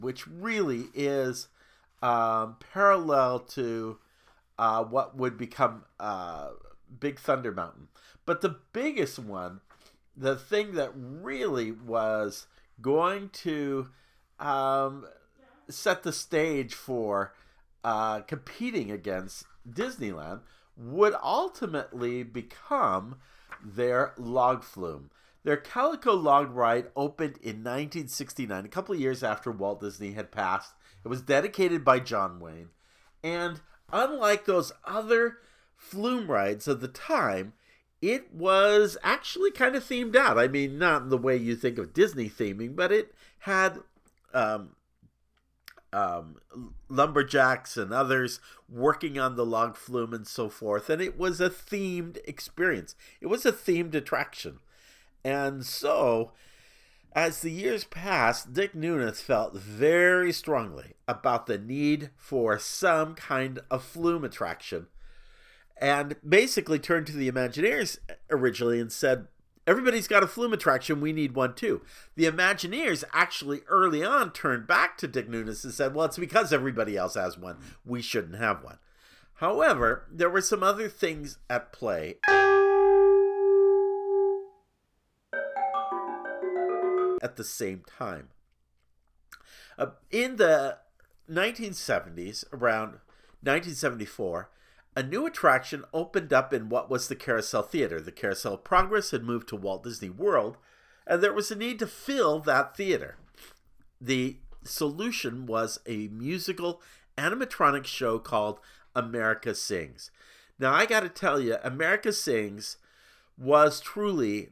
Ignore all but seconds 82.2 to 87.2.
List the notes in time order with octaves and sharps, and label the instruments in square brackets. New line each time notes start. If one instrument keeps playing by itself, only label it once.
[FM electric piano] G4 G#5
[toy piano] C#5
G5
D6
F4
D4
C#5
F#4
F5
A4
F#4
D#6